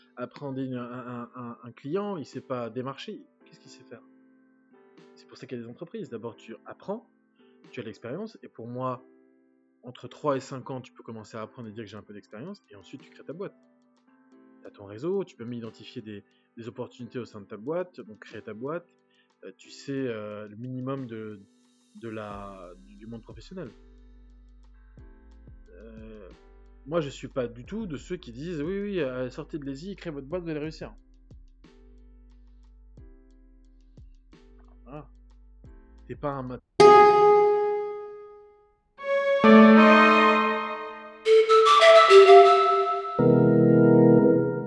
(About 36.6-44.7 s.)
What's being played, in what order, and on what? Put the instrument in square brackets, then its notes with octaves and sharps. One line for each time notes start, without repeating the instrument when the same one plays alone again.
[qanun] G#4
[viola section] C#5
[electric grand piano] A3 [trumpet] D5
[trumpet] D#4 [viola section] D#5 C6
[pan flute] A4
E6
D6
E5
E6
G4
F5
E6
[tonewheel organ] C3 E3 G#3 B3 A#4